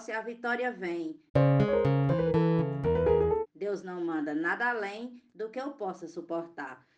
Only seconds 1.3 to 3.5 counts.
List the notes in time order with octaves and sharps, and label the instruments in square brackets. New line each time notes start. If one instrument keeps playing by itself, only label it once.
[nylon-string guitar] C#3 [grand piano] C5 D5
[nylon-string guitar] G#3
[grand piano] C#5
A#4 C5
[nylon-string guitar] C#3
[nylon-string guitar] E3 [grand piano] C5
[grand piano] B4
A#4
[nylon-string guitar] E3 [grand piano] A4 B4
[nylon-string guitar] C#3
[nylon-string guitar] E2 [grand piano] A#4
[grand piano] B4
[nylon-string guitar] E2 [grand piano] G#4 A#4
[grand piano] G#4
A4